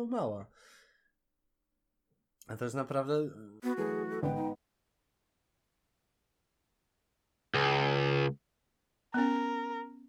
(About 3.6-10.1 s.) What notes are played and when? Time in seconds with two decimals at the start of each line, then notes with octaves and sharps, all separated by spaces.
3.63 B3 F#4
3.77 E3 F#3 A3 G#4
4.10 A4
4.23 A1 G#2 D3 B3 B4 G5
4.35 D#4
7.55 C#2
9.14 B3 C#4 A#4